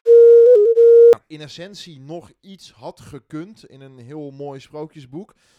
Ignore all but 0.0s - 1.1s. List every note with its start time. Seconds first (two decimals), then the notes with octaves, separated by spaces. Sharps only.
0.07 A#4
0.46 B4
0.55 G#4
0.65 A#4
0.76 A#4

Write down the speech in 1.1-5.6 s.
er in essentie nog iets had gekund in een heel mooi sprookjesboek.